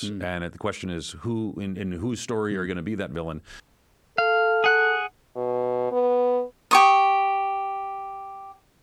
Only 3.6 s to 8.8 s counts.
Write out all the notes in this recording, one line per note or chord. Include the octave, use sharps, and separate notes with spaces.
A4 F5
G#4 F#5 F#6
B2
B3
G4 C#6 D#6